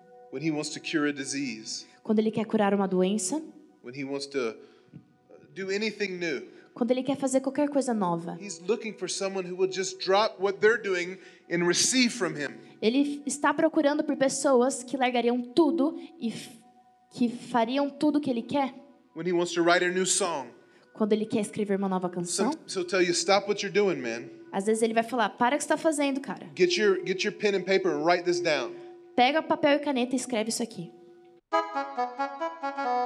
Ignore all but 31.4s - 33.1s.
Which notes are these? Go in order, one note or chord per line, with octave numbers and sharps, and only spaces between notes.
E4 G#4
C#4
B3
C#4
E4
C#4
C#4
B3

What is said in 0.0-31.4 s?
When He wants to cure a disease, Quando ele quer curar uma doença, when He wants to uh, do anything new, quando ele quer fazer qualquer coisa nova, Ele está procurando por pessoas que largariam tudo e que fariam tudo que ele quer. Quando ele quer escrever uma nova canção, he'll tell you, "Stop what you're doing, man. às vezes ele vai falar: "Para o que está fazendo, cara. Get your get your pen and paper and write this down." Pega papel e caneta e escreve isso aqui."